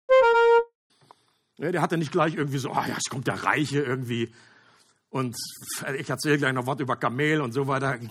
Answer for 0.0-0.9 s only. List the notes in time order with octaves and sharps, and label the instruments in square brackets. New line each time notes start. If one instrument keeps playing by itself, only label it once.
[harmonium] C5
A#4
A#4